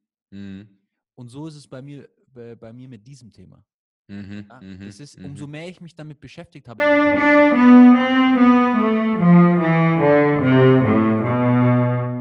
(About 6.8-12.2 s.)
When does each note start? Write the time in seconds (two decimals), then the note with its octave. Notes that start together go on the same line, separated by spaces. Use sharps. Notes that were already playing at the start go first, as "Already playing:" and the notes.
Already playing: D4
7.14 D4
7.55 B3
7.95 C4
8.36 B3
8.77 A3
9.19 F3
9.59 E3
10.00 D3
10.40 C3
10.81 A2
11.22 B2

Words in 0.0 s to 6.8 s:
Und so ist es bei mir, bei, bei mir mit diesem Thema. Mhm, ja, das ist, umso mehr ich mich damit beschäftigt habe.